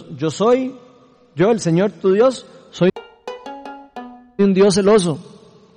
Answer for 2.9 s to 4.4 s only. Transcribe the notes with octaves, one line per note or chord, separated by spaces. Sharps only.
A#4
B4
C#4
C#4
B3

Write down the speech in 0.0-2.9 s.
yo soy, yo el Señor tu Dios, soy